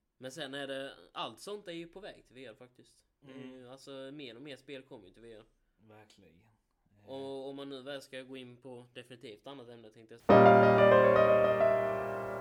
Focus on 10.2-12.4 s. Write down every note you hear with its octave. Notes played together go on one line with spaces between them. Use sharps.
A#2 G3 A#3 C#4 D#5
F5
D#5
D5
C5
C#5
D#5
D#5
D#5
E5